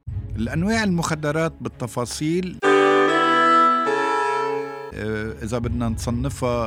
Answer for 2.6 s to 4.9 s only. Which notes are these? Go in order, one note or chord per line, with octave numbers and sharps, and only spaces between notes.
D3 B3 G4
B3 E4
C#3 A4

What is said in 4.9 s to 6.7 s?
آه، إذا بدنا نصنفها